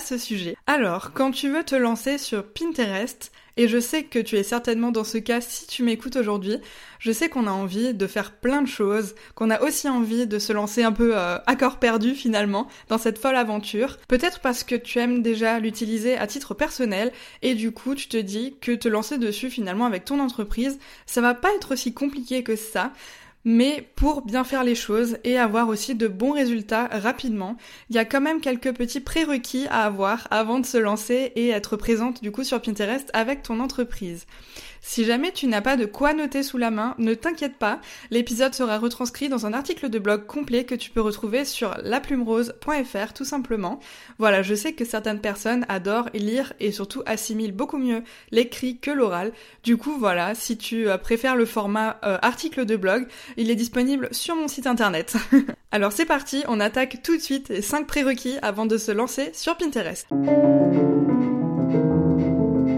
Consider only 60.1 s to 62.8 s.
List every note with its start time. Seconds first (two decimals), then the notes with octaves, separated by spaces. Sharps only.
60.11 C#3
60.27 D4
60.44 C#3
60.60 F3
60.76 D3
60.92 D3
61.09 B3
61.25 B3
61.41 E3
61.58 C3
61.74 D#3
61.90 E2
62.06 C3
62.22 C3
62.39 A3
62.55 C3